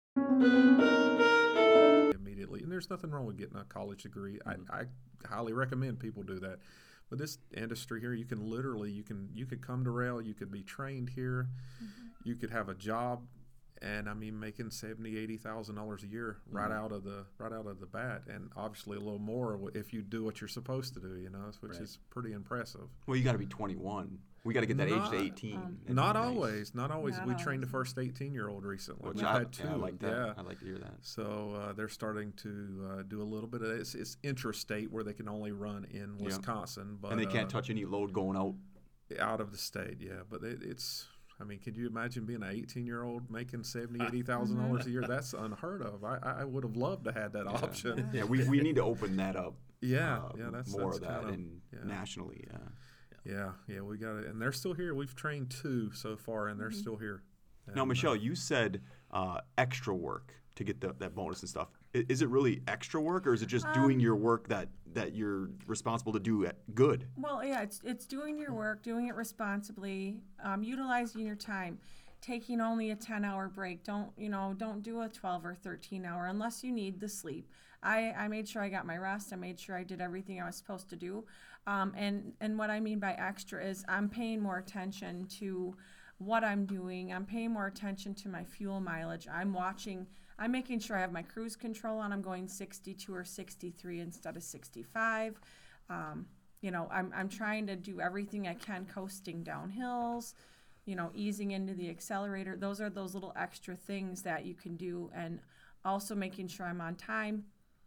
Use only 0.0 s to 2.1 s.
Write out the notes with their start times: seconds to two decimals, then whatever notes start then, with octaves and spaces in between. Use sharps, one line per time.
0.16 C#4
0.29 C4
0.41 B3 B4
0.54 C4
0.66 C#4
0.79 D#4 A#4
1.17 A#4
1.55 E4 A4
1.68 E4
1.75 D#4
1.81 D4